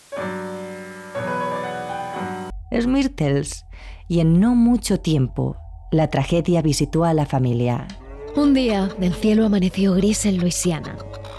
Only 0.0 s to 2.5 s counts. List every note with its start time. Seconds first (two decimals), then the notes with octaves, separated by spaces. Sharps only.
0.12 C#5
0.16 G2 F#3 D5
1.15 E2 B2 F#3 C#5
1.27 B4
1.40 C#5
1.51 D5
1.64 F#5
1.89 G5
2.13 G2 F#3 F#5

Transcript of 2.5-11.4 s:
es Myrtles, y en no mucho tiempo la tragedia visitó a la familia. Un día, el cielo amaneció gris en Luisiana.